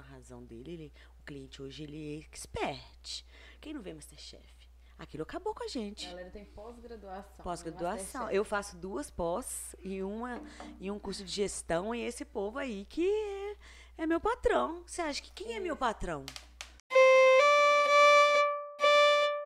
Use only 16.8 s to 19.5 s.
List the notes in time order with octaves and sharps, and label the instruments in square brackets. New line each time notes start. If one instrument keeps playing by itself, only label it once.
[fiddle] C5
D5
D5
D5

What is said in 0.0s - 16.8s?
a razão dele. Ele- o cliente hoje ele é expert. Quem não vê Masterchef? aquilo acabou com a A gente. galera tem pós-graduação. Pós-graduação. no Masterchef. Eu faço duas pós e uma e um curso de gestão e esse povo aí que é, é meu patrão. Você acha que quem é meu patrão?